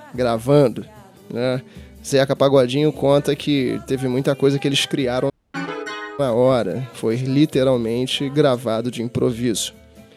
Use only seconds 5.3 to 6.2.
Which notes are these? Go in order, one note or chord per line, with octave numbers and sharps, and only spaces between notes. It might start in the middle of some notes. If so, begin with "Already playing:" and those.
D#2 E3 C#4 D4 F#6 D7
D4 E4 G#4 A4 B4
D#4 G#4 C6 F#6 A#6